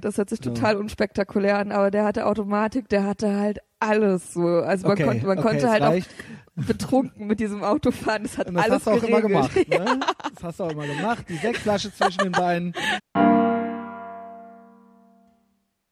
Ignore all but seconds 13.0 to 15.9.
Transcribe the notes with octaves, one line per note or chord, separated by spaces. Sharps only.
G2 A#3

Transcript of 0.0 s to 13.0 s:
Das hört sich Ja. total unspektakulär an, aber der hatte Automatik, der hatte halt alles so. Also man okay, konnte, man okay, konnte halt reicht. auch betrunken mit diesem Auto fahren. Das hat Und das alles hast du auch geregelt. immer gemacht. Ne? Das hast du auch immer gemacht. Die Sektflasche zwischen den Beinen.